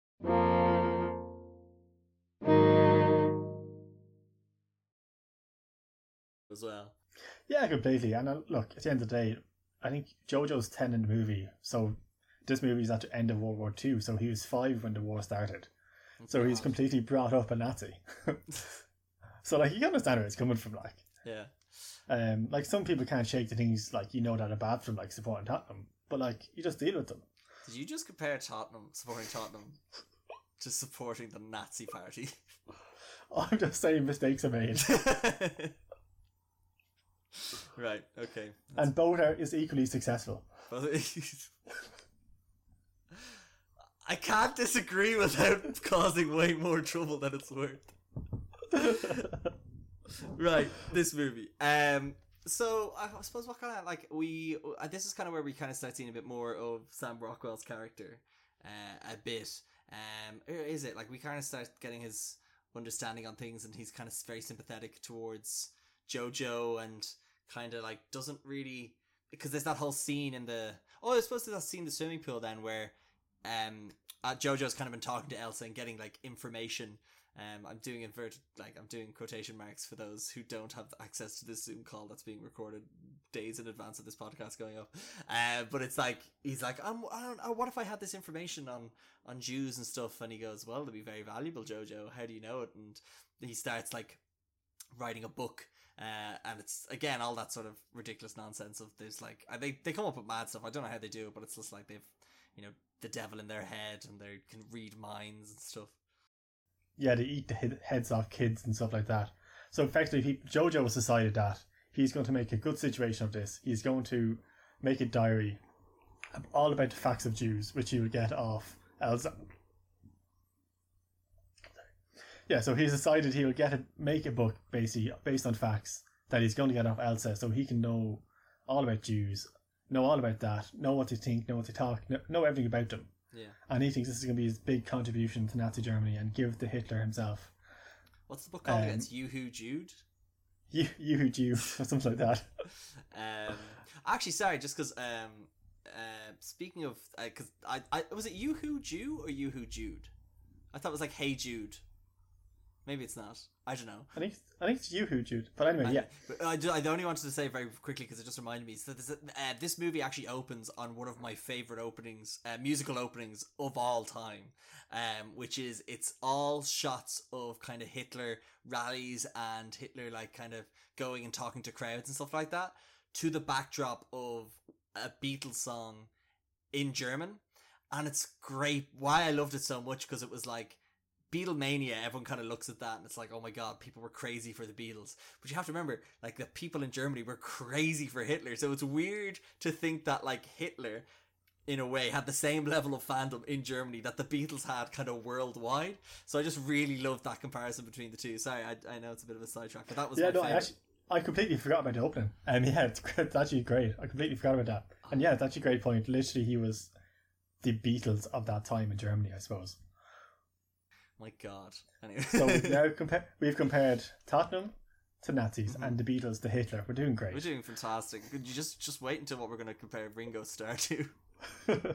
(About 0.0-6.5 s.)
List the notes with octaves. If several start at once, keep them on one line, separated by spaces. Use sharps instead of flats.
F2 F3 A#3
G#2 D#3 F#3 A#3 D#4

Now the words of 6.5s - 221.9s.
as well. Yeah, completely. And uh, look, at the end of the day, I think Jojo's ten in the movie, so this movie's at the end of World War Two, so he was five when the war started. so he's completely brought up a Nazi. So like you can understand where it's coming from, like. Yeah. Um, like some people can't shake the things like you know that are bad from like supporting Tottenham, but like you just deal with them. Did you just compare Tottenham supporting Tottenham to supporting the Nazi party? I'm just saying mistakes are made. right. Okay. That's... And both are is equally successful. I can't disagree without causing way more trouble than it's worth. right, this movie. Um, so I suppose what kind of like we uh, this is kind of where we kind of start seeing a bit more of Sam Rockwell's character, uh, a bit. Um, or is it like we kind of start getting his understanding on things, and he's kind of very sympathetic towards Jojo, and kind of like doesn't really because there's that whole scene in the oh, I suppose there's that scene in the swimming pool then where um uh, Jojo's kind of been talking to Elsa and getting like information um, I'm doing inverted, like I'm doing quotation marks for those who don't have access to this Zoom call that's being recorded days in advance of this podcast going up. Uh, but it's like he's like, I'm, I don't know, what if I had this information on on Jews and stuff? And he goes, well, it'd be very valuable, Jojo. How do you know it? And he starts like writing a book. Uh, and it's again all that sort of ridiculous nonsense of there's like they they come up with mad stuff. I don't know how they do it, but it's just like they've you know the devil in their head and they can read minds and stuff yeah, they eat the heads off kids and stuff like that. So effectively, he, Jojo has decided that he's going to make a good situation of this. He's going to make a diary all about the facts of Jews, which he would get off Elsa. Yeah, so he's decided he will get a, make a book basically based on facts that he's going to get off Elsa, so he can know all about Jews, know all about that, know what to think, know what to talk, know, know everything about them. Yeah. And he thinks this is going to be his big contribution to Nazi Germany and give to Hitler himself. What's the book called? Um, it's You Who Jude? You, you Who Jew, or something like that. um, actually, sorry, just because. Um, uh, speaking of, because uh, I, I was it You Who Jew or You Who Jude? I thought it was like Hey Jude. Maybe it's not. I don't know. I think I think it's you who Jude. But anyway, I, yeah. I, I only wanted to say very quickly because it just reminded me. So this, uh, this movie actually opens on one of my favorite openings, uh, musical openings of all time, um, which is it's all shots of kind of Hitler rallies and Hitler like kind of going and talking to crowds and stuff like that to the backdrop of a Beatles song in German, and it's great. Why I loved it so much because it was like Beatlemania, everyone kind of looks at that and it's like, oh my god, people were crazy for the Beatles. But you have to remember, like, the people in Germany were crazy for Hitler. So it's weird to think that, like, Hitler, in a way, had the same level of fandom in Germany that the Beatles had kind of worldwide. So I just really loved that comparison between the two. Sorry, I, I know it's a bit of a sidetrack, but that was yeah, no, I, actually, I completely forgot about the opening. Um, yeah, it's, it's actually great. I completely forgot about that. And yeah, it's actually a great point. Literally, he was the Beatles of that time in Germany, I suppose. My God. Anyway. so we've now compa- we've compared Tottenham to Nazis mm-hmm. and the Beatles to Hitler. We're doing great. We're doing fantastic. Could you just just wait until what we're going to compare Ringo Starr to?